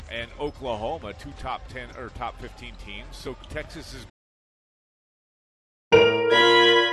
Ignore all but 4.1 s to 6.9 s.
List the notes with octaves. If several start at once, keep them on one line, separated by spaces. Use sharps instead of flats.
A2 A#4 D7 F7
A#2 F4 B5 G#6